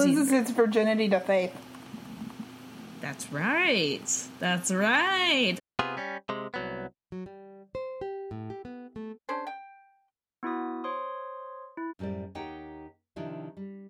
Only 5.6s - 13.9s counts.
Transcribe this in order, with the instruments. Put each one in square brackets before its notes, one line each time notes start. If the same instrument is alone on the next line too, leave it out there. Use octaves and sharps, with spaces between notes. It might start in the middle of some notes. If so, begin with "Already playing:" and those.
[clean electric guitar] C3 B3 F4 G#4
G3 C#4
C3 G#3
C2 F#3 B3
[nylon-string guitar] F#3
G3
C5
G4
A2
G4
B3
A3
[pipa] C#4 D4 G#4 C5
G5
[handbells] B3 E4 F#4 D#6
C5 C#5 C6 D#6
E4
[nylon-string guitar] F#2 A2 G3 C5 D5
D#2 D#4 G4 C#5 F#5 G5
C3 D#3 F3 D4 E4 G4
G3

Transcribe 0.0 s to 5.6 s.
season loses his virginity to Faith. That's right. That's right.